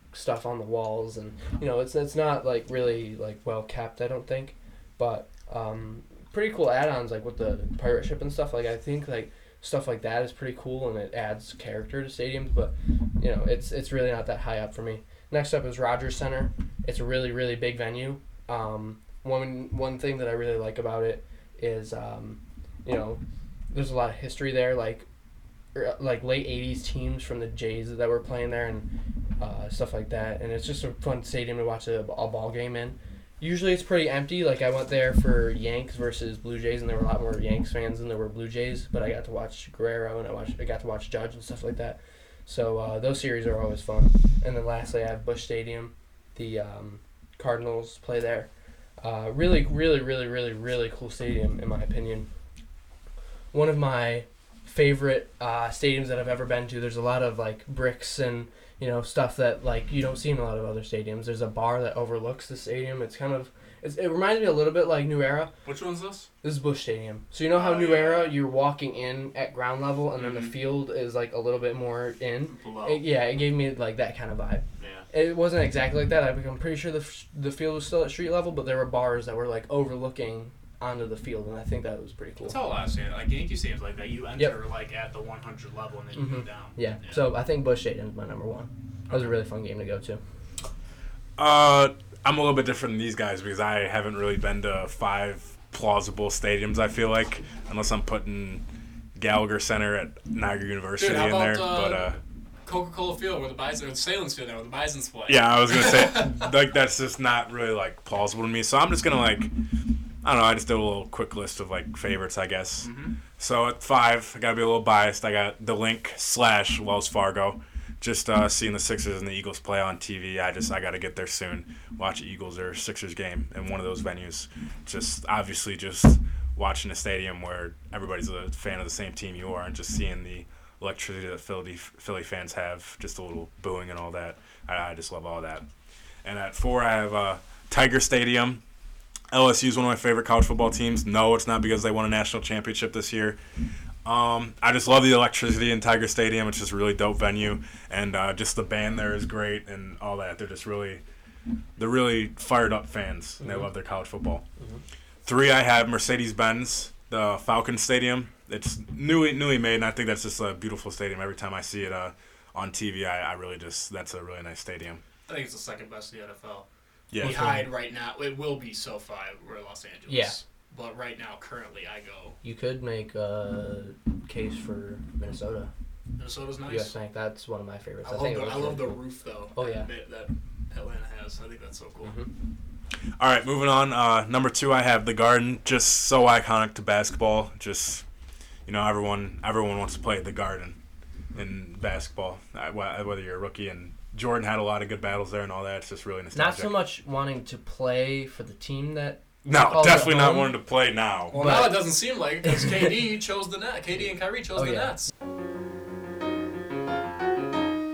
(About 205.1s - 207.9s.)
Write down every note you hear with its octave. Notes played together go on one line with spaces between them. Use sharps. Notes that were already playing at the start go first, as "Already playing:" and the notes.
F#2 C#4
F3
F#2
F3
F#2
F3
F#2 D#4
F3
F3
C#3
F2 F4
F2
F3 F#4
C#3
F2 D#4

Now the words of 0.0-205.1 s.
stuff on the walls, and you know it's it's not like really like well kept. I don't think, but um, pretty cool add-ons like with the pirate ship and stuff. Like I think like stuff like that is pretty cool and it adds character to stadiums. But you know it's it's really not that high up for me. Next up is Rogers Center. It's a really really big venue. Um, one one thing that I really like about it is um, you know there's a lot of history there like er, like late 80s teams from the Jays that were playing there and uh, stuff like that and it's just a fun stadium to watch a, a ball game in usually it's pretty empty. Like I went there for Yanks versus Blue Jays and there were a lot more Yanks fans than there were Blue Jays but I got to watch Guerrero and I watched I got to watch Judge and stuff like that. So uh, those series are always fun. And then lastly I have Busch Stadium. The um, Cardinals play there. Uh, really, really, really, really, really cool stadium in my opinion. One of my favorite uh, stadiums that I've ever been to. There's a lot of like bricks and you know stuff that like you don't see in a lot of other stadiums. There's a bar that overlooks the stadium. It's kind of it's, it reminds me a little bit like New Era. Which one's this? This is Busch Stadium. So you know how Oh, New yeah. Era you're walking in at ground level and then the Mhm. field is like a little bit more in. Below. It- yeah, it gave me like that kind of vibe. yeah. It wasn't exactly like that. I- I'm pretty sure the, f- the field was still at street level, but there were bars that were like overlooking onto the field, and I think that was pretty cool. That's all I've seen. Like Yankee stadiums, like that, you enter like at the 100 level and then you go Mhm. down. Yeah. So I think Busch Stadium is my number one. That was a really fun game to go to. Uh, I'm a little bit different than these guys because I haven't really been to five plausible stadiums. I feel like unless I'm putting Gallagher Center at Niagara University Dude, how in there, uh, but uh, Coca-Cola Field where the Bison, or Sahlen's Field now where the Bison's play. yeah, I was gonna say like that's just not really like plausible to me. So I'm just gonna like I don't know. I just did a little quick list of like favorites, I guess. Mm-hmm. So at five, I gotta be a little biased. I got the Linc slash Wells Fargo. Just uh, seeing the Sixers and the Eagles play on TV, I just I gotta get there soon. Watch Eagles or Sixers game in one of those venues. Just obviously just watching a stadium where everybody's a fan of the same team you are, and just seeing the electricity that Philly Philly fans have, just a little booing and all that. I, I just love all that. And at four, I have uh, Tiger Stadium. LSU is one of my favorite college football teams. No, it's not because they won a national championship this year. Um, I just love the electricity in Tiger Stadium. It's just a really dope venue, and uh, just the band there is great and all that. They're just really, they're really fired up fans, and they love their college football. Three, I have Mercedes Benz, the Falcon Stadium. It's newly newly made, and I think that's just a beautiful stadium. Every time I see it uh, on TV, I, I really just that's a really nice stadium. I think it's the second best in the NFL. Yeah, Behind right now, it will be SoFi or Los Angeles. Yeah. But right now, currently, I go You could make a case for Minnesota. Minnesota's nice. U.S. Bank. That's one of my favorites. I I, love, think the, it looks I love the cool. roof though. Oh, yeah. that, that Atlanta has. I think that's so cool. Mhm. All right, moving on. Uh, number two, I have the Garden. Just so iconic to basketball. Just you know, everyone everyone wants to play at the Garden in basketball. Uh, Whether you're a rookie and Jordan had a lot of good battles there and all that. It's just really nostalgic. Not so much wanting to play for the team that. No, definitely not wanting to play now. Well, But- now it doesn't seem like because KD chose the net. KD and Kyrie chose Oh the yeah, Nets.